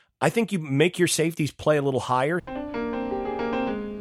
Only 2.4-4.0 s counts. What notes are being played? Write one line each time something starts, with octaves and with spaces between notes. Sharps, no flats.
C4
D4
A#3
C4
G4
G#4
A#3
C4
G#3